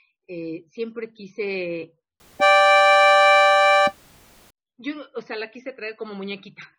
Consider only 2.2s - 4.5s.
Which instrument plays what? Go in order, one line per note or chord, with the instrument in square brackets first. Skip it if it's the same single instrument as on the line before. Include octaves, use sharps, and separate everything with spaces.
[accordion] D5 G5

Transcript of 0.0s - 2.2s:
eh, siempre quise,